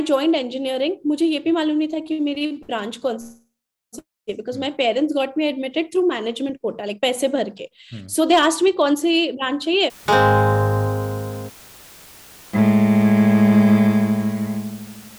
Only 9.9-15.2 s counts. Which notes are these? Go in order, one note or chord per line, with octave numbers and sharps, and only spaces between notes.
G#1 G#3 A#3 C4
A2 G#3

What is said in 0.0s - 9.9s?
joined engineering मुझे ये भी मालूम नहीं था कि मेरी ब्रांच कौन because my parents got me admitted through management quota like पैसे भर के। सो दे आस्ट मी कौन सी ब्रांच चाहिए?